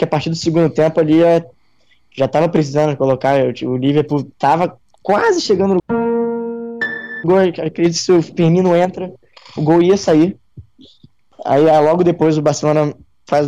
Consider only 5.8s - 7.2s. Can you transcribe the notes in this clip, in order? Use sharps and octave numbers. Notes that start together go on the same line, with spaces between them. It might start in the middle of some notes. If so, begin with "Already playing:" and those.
A#3
A6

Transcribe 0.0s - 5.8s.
a partir do segundo tempo ali é, já tava precisando colocar. O, o Liverpool tava quase chegando no